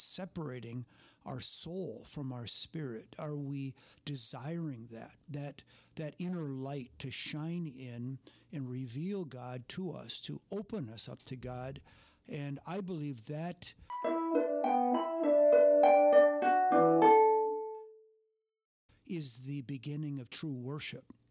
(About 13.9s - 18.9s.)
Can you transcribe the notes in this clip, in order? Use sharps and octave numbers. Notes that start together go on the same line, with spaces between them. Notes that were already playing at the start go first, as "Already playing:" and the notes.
Already playing: B5
E4 E5
D4 B4
B3 G5
E4 B5
D4 E5
B4
G5
D5
F#4
E3 D4
A4